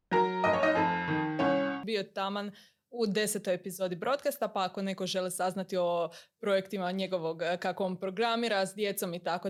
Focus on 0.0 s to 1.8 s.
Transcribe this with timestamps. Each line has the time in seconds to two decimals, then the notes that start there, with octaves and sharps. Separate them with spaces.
0.11 F#3 A#4 A#5
0.44 F1 D#5
0.53 C#5
0.63 D#4 D#5
0.75 F2 A4
1.08 D#3
1.39 C2 C#4 C#5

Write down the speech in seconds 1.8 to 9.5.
bio taman u desetoj epizodi broadcasta, pa ako neko želi saznati o projektima njegovog, e, kako on programira s djecom i tako